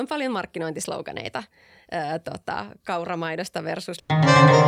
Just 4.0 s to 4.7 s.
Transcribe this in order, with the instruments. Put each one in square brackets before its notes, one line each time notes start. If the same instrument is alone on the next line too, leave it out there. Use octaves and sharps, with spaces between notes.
[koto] D#3
[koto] C#3 [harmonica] C5 D5
[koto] D3
[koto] D#3 [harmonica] A#4